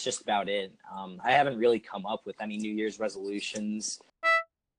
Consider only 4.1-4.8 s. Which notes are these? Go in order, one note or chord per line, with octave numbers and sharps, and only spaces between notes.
E5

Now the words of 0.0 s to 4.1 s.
just about it. Um, I haven't really come up with any New Year's resolutions